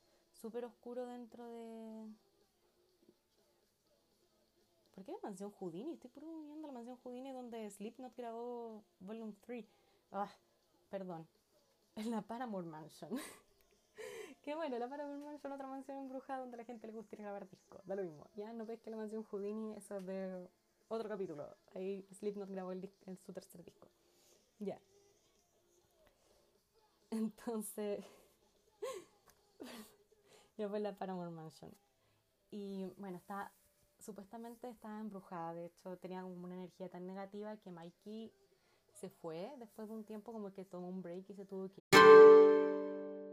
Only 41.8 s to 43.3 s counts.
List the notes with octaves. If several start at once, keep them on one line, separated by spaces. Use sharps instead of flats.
G3 D4 A4 C5 B5 C6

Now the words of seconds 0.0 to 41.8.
súper oscuro dentro de... ¿Por qué la mansión Houdini? Estoy viendo la mansión Houdini donde Slipknot grabó Volume 3. Ah, perdón. Es la Paramore Mansion. Qué bueno, la Paramore Mansion, otra mansión embrujada donde la gente le gusta ir a grabar discos. Da lo mismo. Ya no ves que la mansión Houdini, es de otro capítulo. Ahí Slipknot grabó el su tercer disco. Ya. Entonces ya fue la Paramore Mansion. Y bueno, está, supuestamente estaba embrujada, de hecho tenía como una energía tan negativa que Mikey se fue después de un tiempo como que tomó un break y se tuvo que